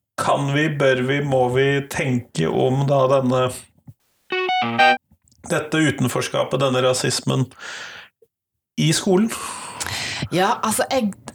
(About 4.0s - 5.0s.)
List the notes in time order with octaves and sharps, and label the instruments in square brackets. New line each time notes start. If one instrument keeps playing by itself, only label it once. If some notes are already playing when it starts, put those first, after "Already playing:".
[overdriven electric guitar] F#4
F#5
A#2
[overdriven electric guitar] B3 D#5 [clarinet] G5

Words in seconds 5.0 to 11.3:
dette utenforskapet, denne rasismen, i skolen? Ja, altså jeg,